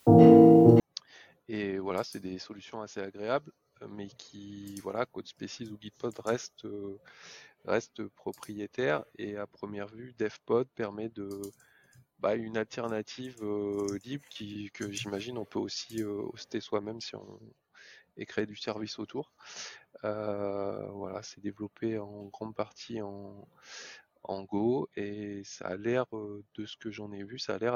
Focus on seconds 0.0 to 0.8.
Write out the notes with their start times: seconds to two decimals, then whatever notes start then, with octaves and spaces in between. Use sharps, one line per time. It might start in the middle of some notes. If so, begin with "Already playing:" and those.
0.07 A1 A2 E3 A#3
0.65 A#2